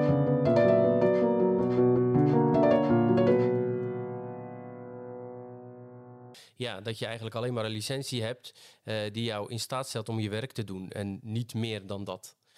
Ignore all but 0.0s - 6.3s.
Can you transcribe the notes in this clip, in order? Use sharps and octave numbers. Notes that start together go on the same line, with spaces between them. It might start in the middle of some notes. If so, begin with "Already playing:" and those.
Already playing: D3 B3 D5
C#3
B3
A#2 E5
D5
F#3 E5
B3
F#3 D5
A#3
F#3
B2
B2
B2
D3
A#3
D3 E5
D5
A#3 C#5
A#2
F#3
C#5
B2 B4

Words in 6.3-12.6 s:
ja, dat je eigenlijk alleen maar een licentie hebt die jou in staat stelt om je werk te doen. En niet meer dan dat.